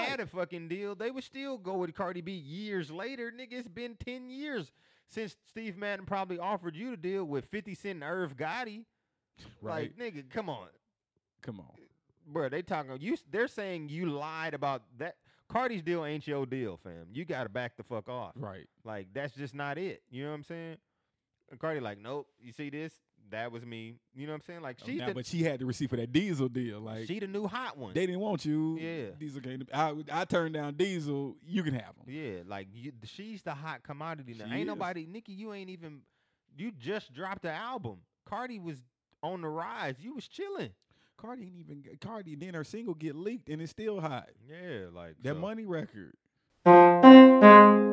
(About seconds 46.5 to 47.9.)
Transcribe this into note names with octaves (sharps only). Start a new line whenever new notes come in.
F3
C4
G#3